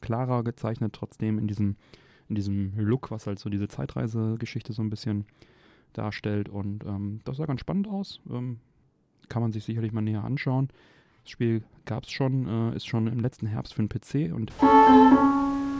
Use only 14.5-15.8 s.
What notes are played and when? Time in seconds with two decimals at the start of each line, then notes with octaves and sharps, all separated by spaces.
14.62 C#4 A4
14.87 C4
15.11 C#4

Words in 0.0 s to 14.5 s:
klarer gezeichnet, trotzdem in diesem, in diesem Look, was halt so diese Zeitreisegeschichte so ein bisschen darstellt. Und ähm, das sah ganz spannend aus. Ähm, kann man sich sicherlich mal näher anschauen. Das Spiel gab es schon, äh, ist schon im letzten Herbst für den PC und